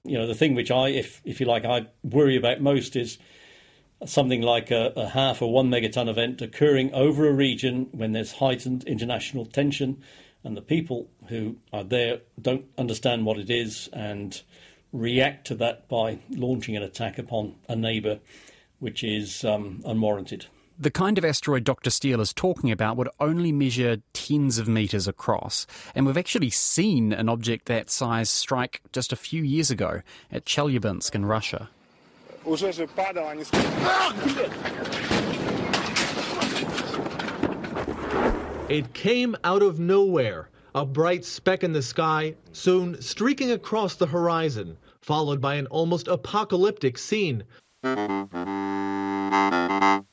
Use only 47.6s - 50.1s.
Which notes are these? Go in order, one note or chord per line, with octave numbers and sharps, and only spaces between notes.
C3
G#2
G2
F2
G2
G2
F2
G2
G2